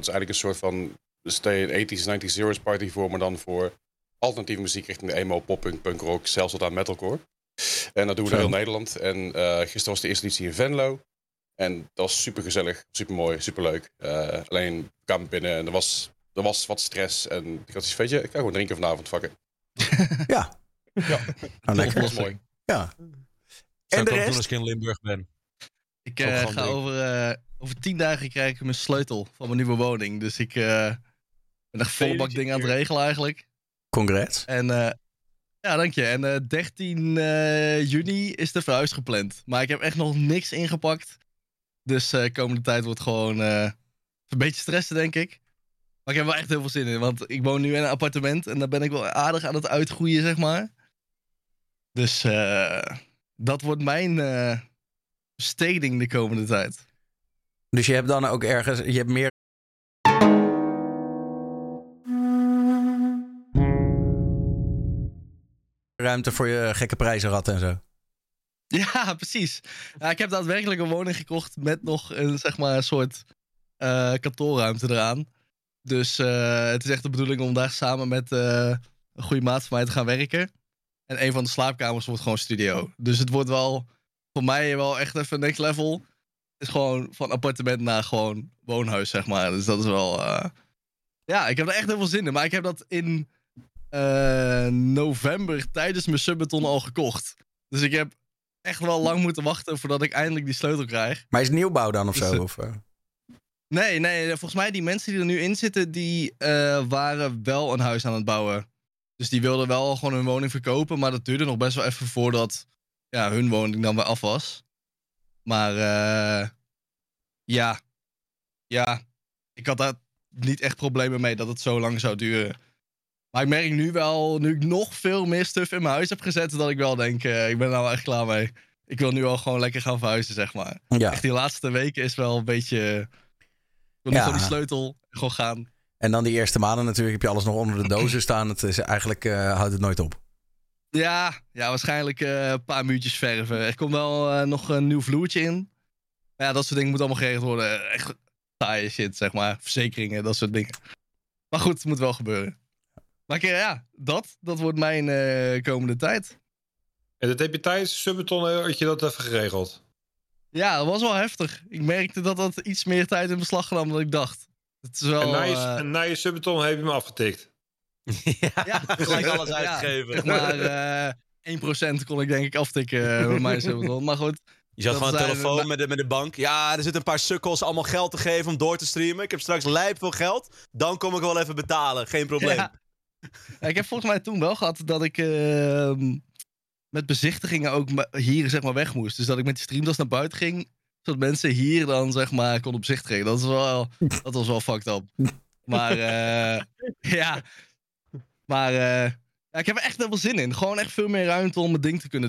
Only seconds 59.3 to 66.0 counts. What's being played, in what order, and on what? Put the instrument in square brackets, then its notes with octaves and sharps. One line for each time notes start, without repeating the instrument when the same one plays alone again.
[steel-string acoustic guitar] C#3 A3 [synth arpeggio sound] A5
[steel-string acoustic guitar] E2 D#3 [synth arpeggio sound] G#3
[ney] B3
[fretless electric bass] F1 A#1 E2 C#3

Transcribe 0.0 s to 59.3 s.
is eigenlijk een soort van, een 80s, 90s, zeros party voor, maar dan voor alternatieve muziek richting de emo, poppunk, punk rock, zelfs tot aan metalcore. En dat doen we Zo. door heel Nederland. En eh, gisteren was de eerste editie in Venlo. En dat was super gezellig, super mooi, super leuk. alleen we kwamen binnen en er was, er was wat stress. En ik had iets, weet je, ik ga gewoon drinken vanavond, fuck it. Ja. Ja. Nou, lekker. Dat was mooi. Ja. Zou En de ik ook doen rest? als ik in Limburg ben. Ik eh, ga over, eh, over tien dagen krijg ik mijn sleutel van mijn nieuwe woning. Dus ik eh, ben echt volle bak dingen aan het regelen eigenlijk. Congrats. En eh, ja, dank je. En eh 13 eh, juni is de verhuis gepland. Maar ik heb echt nog niks ingepakt. Dus eh komende tijd wordt gewoon een beetje stressen, denk ik. Maar ik heb wel echt heel veel zin in. Want ik woon nu in een appartement. En daar ben ik wel aardig aan het uitgroeien, zeg maar. Dus dat wordt mijn besteding de komende tijd. Dus je hebt dan ook ergens... Je hebt meer